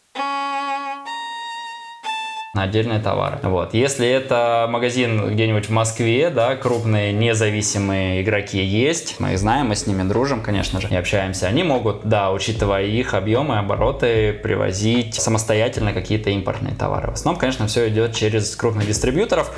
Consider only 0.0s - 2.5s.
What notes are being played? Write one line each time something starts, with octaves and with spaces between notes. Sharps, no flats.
C#4
A#5
A5